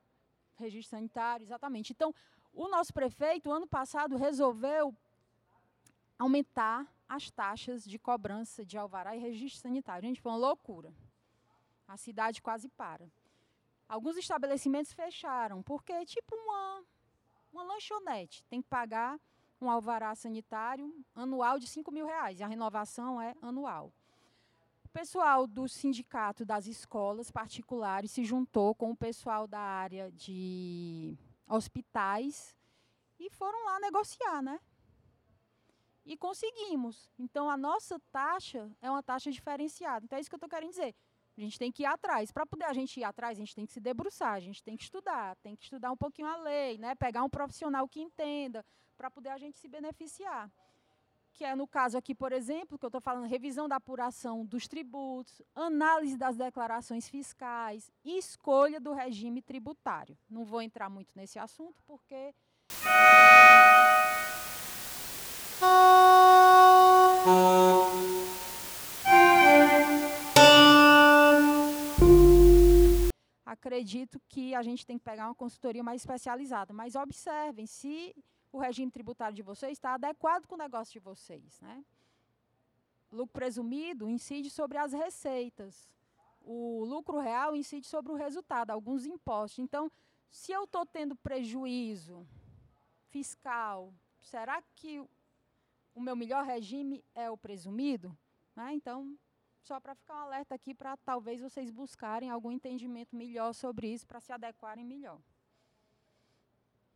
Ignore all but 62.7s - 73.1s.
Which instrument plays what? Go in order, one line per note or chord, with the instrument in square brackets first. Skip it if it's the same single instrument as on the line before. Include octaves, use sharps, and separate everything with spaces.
[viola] D#5 F#5
[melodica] F#4
F#3
[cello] F4 G5
D4
[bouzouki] D4
[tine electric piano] G1 F4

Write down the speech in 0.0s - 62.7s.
Registro sanitário, exatamente. Então, o nosso prefeito, ano passado, resolveu aumentar as taxas de cobrança de alvará e registro sanitário. Gente, foi uma loucura. A cidade quase para. Alguns estabelecimentos fecharam, porque tipo uma, uma lanchonete. Tem que pagar um alvará sanitário anual de 5 mil reais. E a renovação é anual. O pessoal do sindicato das escolas particulares se juntou com o pessoal da área de hospitais e foram lá negociar, né? E conseguimos. Então, a nossa taxa é uma taxa diferenciada. Então, é isso que eu estou querendo dizer. A gente tem que ir atrás. Para poder a gente ir atrás, a gente tem que se debruçar, a gente tem que estudar, tem que estudar um pouquinho a lei, né? pegar um profissional que entenda, para poder a gente se beneficiar. Que é no caso aqui, por exemplo, que eu estou falando, revisão da apuração dos tributos, análise das declarações fiscais escolha do regime tributário. Não vou entrar muito nesse assunto, porque